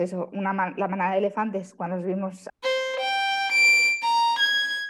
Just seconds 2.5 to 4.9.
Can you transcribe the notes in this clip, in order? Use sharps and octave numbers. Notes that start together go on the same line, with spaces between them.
C5
G5
D7
A#5
G#6